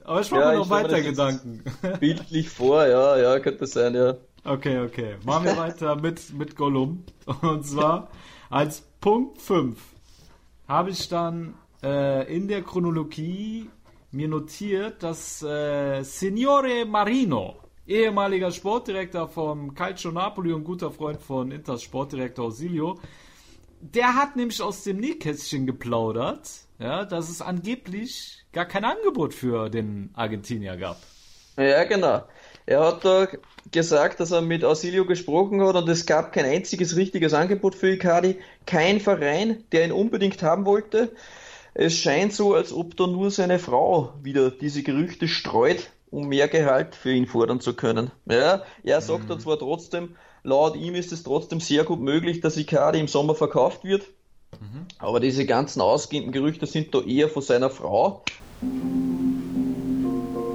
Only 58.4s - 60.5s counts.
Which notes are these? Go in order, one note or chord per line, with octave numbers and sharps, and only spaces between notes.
C2
C3 F3 C4
C2
C3 F3 C4
C2
C3 F3
C2
C3 F3
C3
A#3 F4 A#4
C3
A#3 F4 A#4